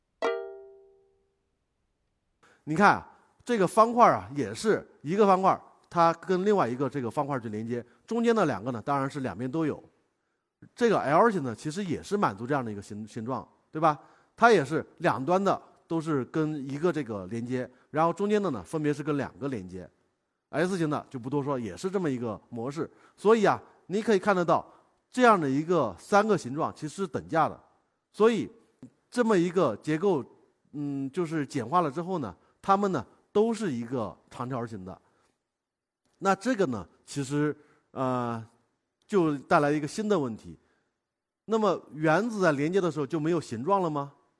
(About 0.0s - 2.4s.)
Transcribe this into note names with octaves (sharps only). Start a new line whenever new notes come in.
G4 A#4 E5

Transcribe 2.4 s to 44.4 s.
你看这个方块啊，也是一个方块，它跟另外一个这个方块去连接，中间的两个呢，当然是两边都有。这个 L 型呢，其实也是满足这样的一个形形状，对吧？它也是两端的都是跟一个这个连接，然后中间的呢，分别是跟两个连接。S 型的就不多说，也是这么一个模式。所以啊，你可以看得到这样的一个三个形状其实是等价的，所以。这么一个结构，嗯，就是简化了之后呢，它们呢都是一个长条形的。那这个呢，其实呃，就带来一个新的问题。那么原子在连接的时候就没有形状了吗？